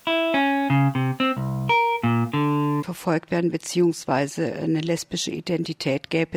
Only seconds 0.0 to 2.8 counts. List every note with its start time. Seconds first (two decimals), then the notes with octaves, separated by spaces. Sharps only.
0.07 E4
0.34 C#4
0.70 C#3
0.95 C3
1.20 C4
1.37 C2
1.69 A#4
2.03 A#2
2.33 D3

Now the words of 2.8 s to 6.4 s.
verfolgt werden, beziehungsweise eine lesbische Identität gäbe